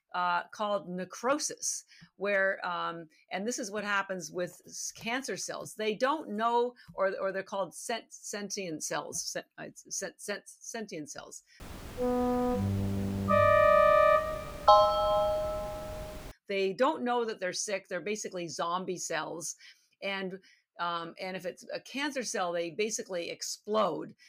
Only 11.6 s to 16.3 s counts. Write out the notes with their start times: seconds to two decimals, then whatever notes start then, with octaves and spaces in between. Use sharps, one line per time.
11.99 B3
12.53 G2
13.29 D5 D#5
14.68 D#5 G#5 C6 E6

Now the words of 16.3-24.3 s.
They don't know that they're sick. They're basically zombie cells. And um, and if it's a cancer cell, they basically explode.